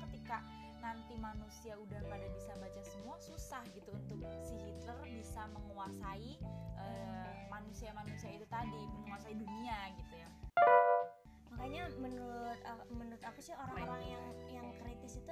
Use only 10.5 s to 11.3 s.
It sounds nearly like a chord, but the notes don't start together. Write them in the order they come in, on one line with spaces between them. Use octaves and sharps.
F5 D5 B4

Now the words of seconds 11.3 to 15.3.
makanya menurut uh, menurut aku sih orang-orang yang yang kritis itu